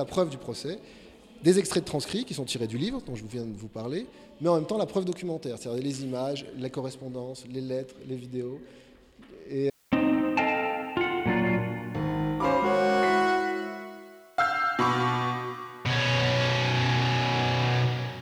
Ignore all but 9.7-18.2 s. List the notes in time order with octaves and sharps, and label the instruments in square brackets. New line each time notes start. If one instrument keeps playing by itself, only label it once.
[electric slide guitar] C4 D#4
A4 D#5 F5 G5 A5
F4 F#5
A#2 F#3 D4 F4
[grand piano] G#1
[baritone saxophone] C#4 [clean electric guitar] F#4 B5 [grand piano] C5 F5 D6
[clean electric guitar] G#3 A#4 C#5 [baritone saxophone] F#4
[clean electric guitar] E4 [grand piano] B6
[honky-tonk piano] F5 E6 F6 G6
B2 B5 C#6 D6
[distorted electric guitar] B2 C#4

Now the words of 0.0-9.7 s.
la preuve du procès, des extraits de transcrits qui sont tirés du livre dont je viens de vous parler, mais en même temps la preuve documentaire, c'est-à-dire les images, la correspondance, les lettres, les vidéos. Et,